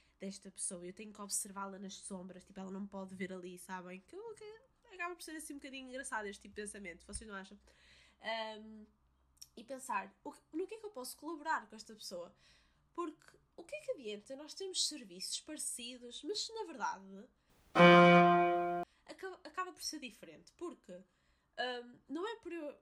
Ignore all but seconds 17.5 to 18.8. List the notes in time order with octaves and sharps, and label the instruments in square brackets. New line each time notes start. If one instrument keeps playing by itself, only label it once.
[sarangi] F3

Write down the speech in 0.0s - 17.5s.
desta pessoa, eu tenho que observá-la nas sombras, tipo, ela não pode ver ali, sabem? Que, que acaba por ser assim um bocadinho engraçado este tipo de pensamento, vocês não acham? Um, e pensar, o, no que é que eu posso colaborar com esta pessoa? Porque o que é que adianta nós temos serviços parecidos, mas na verdade